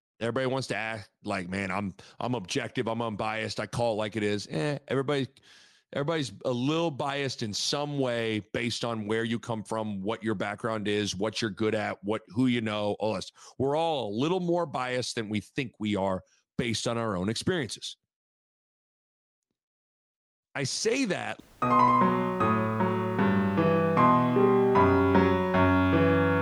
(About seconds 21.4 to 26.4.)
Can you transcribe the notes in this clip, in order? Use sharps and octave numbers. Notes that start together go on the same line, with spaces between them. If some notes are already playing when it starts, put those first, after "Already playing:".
B2 D#6
C6
B5
C6
F#3
A2 D#6
F#3
G2
E3
B2 C6
G3
F#2 B5
F#3
F#2
E3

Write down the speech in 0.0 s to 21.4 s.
Everybody wants to act like, man, I'm I'm objective, I'm unbiased, I call it like it is. Eh, everybody everybody's a little biased in some way based on where you come from, what your background is, what you're good at, what who you know, all this. We're all a little more biased than we think we are based on our own experiences. I say that.